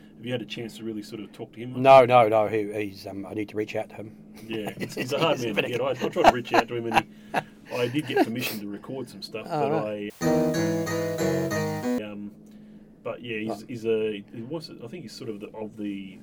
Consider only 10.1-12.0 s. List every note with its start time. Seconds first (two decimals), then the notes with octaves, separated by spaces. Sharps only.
10.21 E2 D#3 D#5
10.54 G#2 E3 C#5
10.86 G#2 E3 D#5
11.18 F#2 C#3 E3 E5
11.51 G#2 D#3 D#5
11.83 B2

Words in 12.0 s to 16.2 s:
I, um, but yeah, he's, he's a. He wants. I think he's sort of the, of the.